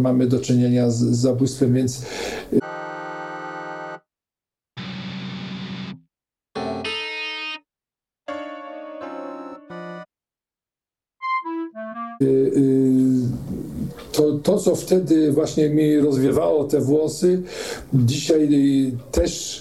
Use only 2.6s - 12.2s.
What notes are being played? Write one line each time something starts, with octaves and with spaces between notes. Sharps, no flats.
D#3 F3 D#4 G4 A4 F#6
C2 F#2
F#2 C3 A3
D#4 A4 B5
D4 D#4 C#5 F5
A#3 D#4
F#3 C4 C#4 F4 C5 E6
F3 D5 D#5 F#5 B5
C6
E4
A3
A#3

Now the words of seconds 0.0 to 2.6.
mamy do czynienia z, z zabójstwem, więc yy,